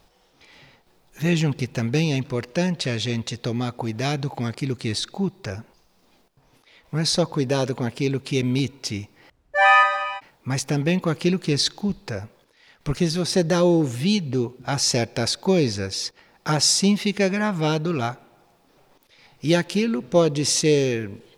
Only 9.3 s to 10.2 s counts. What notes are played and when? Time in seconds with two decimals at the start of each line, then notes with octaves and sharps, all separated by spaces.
9.54 D5
9.58 G5
9.61 B5
9.64 D#6